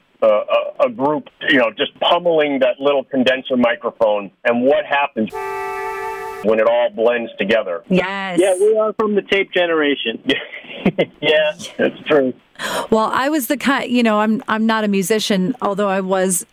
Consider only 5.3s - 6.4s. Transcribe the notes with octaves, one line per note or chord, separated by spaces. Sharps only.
G4 A4 F#5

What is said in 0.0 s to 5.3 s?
Uh, a, a group, you know, just pummeling that little condenser microphone, and what happens